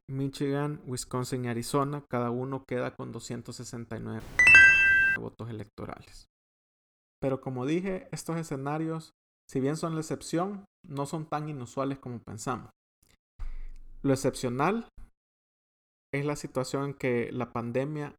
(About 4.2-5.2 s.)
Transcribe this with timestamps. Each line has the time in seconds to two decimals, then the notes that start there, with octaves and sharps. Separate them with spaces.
4.39 B6
4.47 E7
4.55 G6